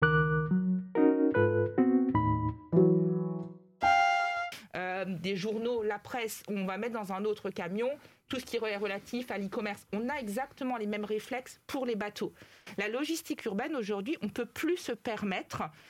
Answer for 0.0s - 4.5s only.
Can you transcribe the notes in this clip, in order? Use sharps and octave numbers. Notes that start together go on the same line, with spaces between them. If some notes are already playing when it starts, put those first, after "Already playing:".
C#2 D#3 A#4 D6 F#6
F#3
C#4 D#4 F#4 A#4
G#2 F4 A4 B4 F#6
B3 C4 F#4
D#2 A2 D#4 B5
E3 F#3
F5 G5